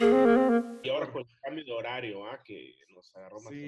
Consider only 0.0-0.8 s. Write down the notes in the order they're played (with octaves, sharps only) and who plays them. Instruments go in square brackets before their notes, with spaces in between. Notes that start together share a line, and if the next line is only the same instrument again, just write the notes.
[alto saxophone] A#3 [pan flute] G#4
[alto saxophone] C4
A#3
C4
A#3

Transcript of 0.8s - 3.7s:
Sí, ahora por... con el cambio de horario, ¿ah? que nos agarró más sí.